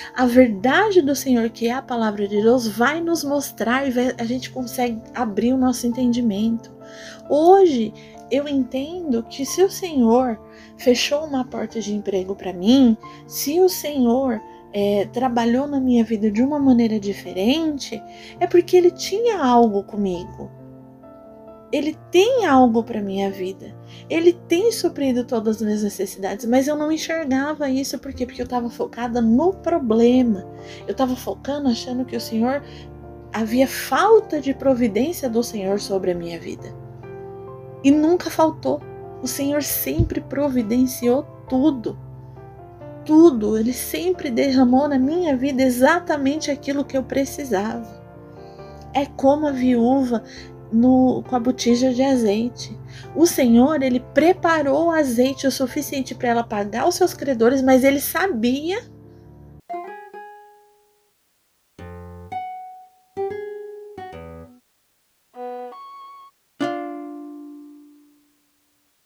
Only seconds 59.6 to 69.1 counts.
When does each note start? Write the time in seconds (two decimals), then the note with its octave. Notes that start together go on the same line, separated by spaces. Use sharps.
59.69 F4 F5
59.84 G4 G#4
60.13 G#4
61.79 F2
62.32 F#5
63.17 G4
63.30 G#4
63.98 F#4
64.12 E2
65.35 B3
65.75 C#6
66.61 D4 F4 F5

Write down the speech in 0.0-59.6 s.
a verdade do Senhor, que é a palavra de Deus, vai nos mostrar e a gente consegue abrir o nosso entendimento. Hoje eu entendo que se o Senhor fechou uma porta de emprego para mim, se o Senhor é, trabalhou na minha vida de uma maneira diferente, é porque Ele tinha algo comigo. Ele tem algo para minha vida. Ele tem suprido todas as minhas necessidades, mas eu não enxergava isso por quê? Porque eu estava focada no problema. Eu estava focando achando que o Senhor havia falta de providência do Senhor sobre a minha vida. E nunca faltou. O Senhor sempre providenciou tudo. Tudo, ele sempre derramou na minha vida exatamente aquilo que eu precisava. É como a viúva no, com a botija de azeite. O Senhor, ele preparou azeite o suficiente para ela pagar os seus credores, mas ele sabia